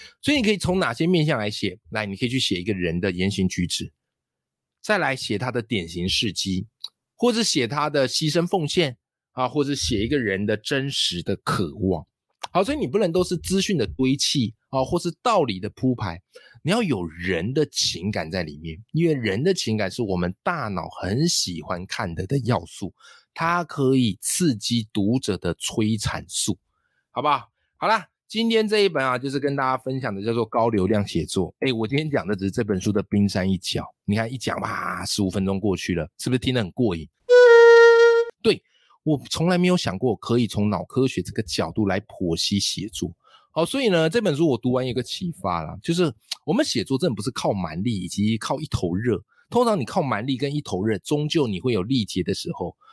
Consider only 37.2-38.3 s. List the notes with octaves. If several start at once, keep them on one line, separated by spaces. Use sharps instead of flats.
B4
A#4